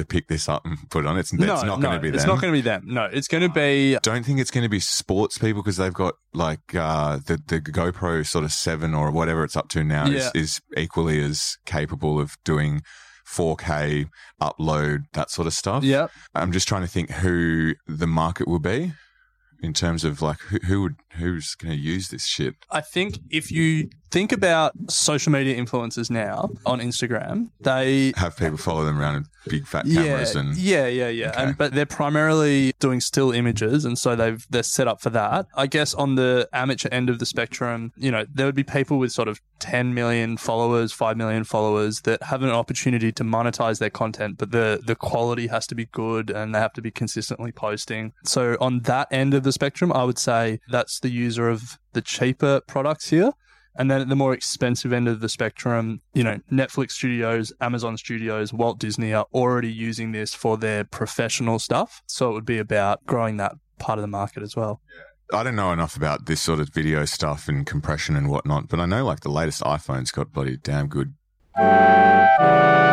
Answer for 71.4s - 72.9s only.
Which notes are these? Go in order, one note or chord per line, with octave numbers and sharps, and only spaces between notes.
G2 F#3 A3 E5 G5
C#3 E3 G3 D5 F#5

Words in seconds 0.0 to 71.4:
pick this up and put it on. It's, it's no, not no, going to be them. It's not going to be them. No, it's going to be. don't think it's going to be sports people because they've got like uh, the the GoPro sort of seven or whatever it's up to now Yeah. is, is equally as capable of doing 4K upload that sort of stuff. Yeah. I'm just trying to think who the market will be in terms of like who, who would who's going to use this shit. I think if you think about social media influencers now on Instagram, they Have people follow them around with big fat cameras yeah, and yeah, yeah, yeah. Okay. And, but they're primarily doing still images, and so they've they're set up for that. I guess on the amateur end of the spectrum, you know, there would be people with sort of 10 million followers, 5 million followers that have an opportunity to monetize their content, but the the quality has to be good and they have to be consistently posting. So on that end of the spectrum, I would say that's the user of the cheaper products here. And then at the more expensive end of the spectrum, you know, Netflix studios, Amazon studios, Walt Disney are already using this for their professional stuff. So it would be about growing that part of the market as well. I don't know enough about this sort of video stuff and compression and whatnot, but I know like the latest iPhone's got bloody damn good